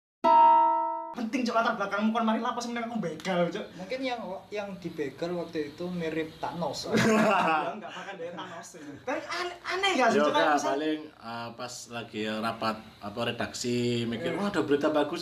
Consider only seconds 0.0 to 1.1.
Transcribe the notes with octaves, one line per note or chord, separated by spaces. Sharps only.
E4 A#5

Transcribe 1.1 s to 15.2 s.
penting cok latar belakangmu kon mari lapas meneng aku begal cok Mungkin yang yang dibegal waktu itu mirip Thanos. Ya, enggak makan dari Thanos. Tapi aneh, aneh gak sih Yo cok kan misal- paling uh, pas lagi rapat apa redaksi mikir wah ada berita bagus